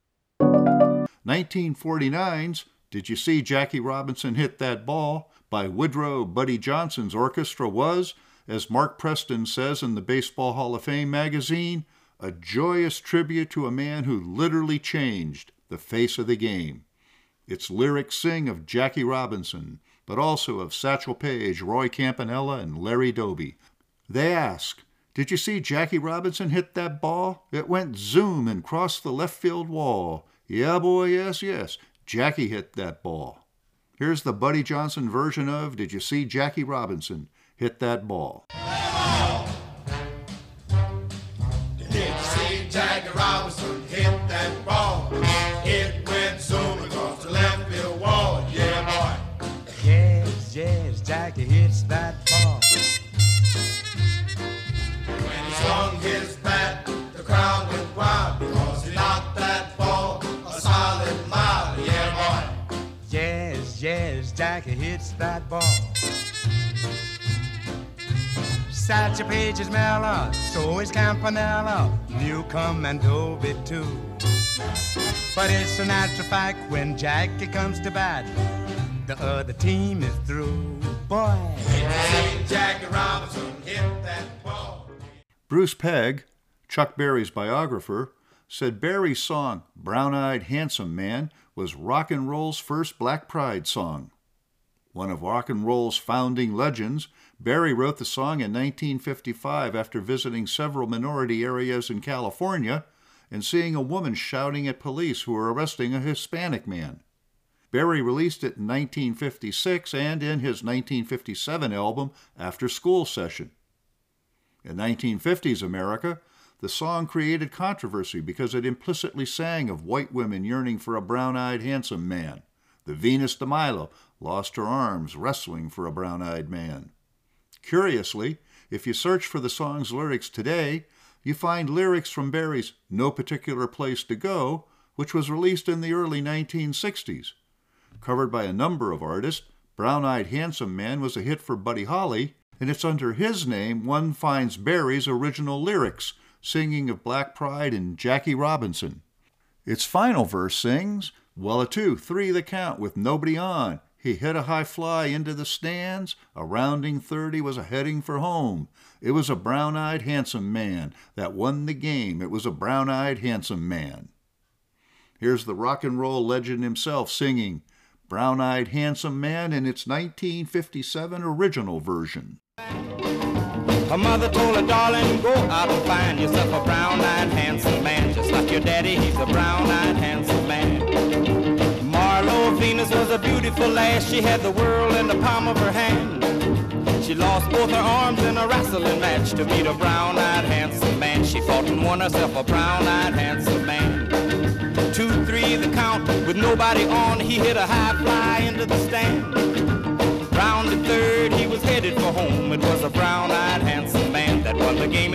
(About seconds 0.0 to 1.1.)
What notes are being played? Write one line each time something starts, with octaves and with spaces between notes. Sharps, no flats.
D3 F#3 B3 C#5
D5
F5
D5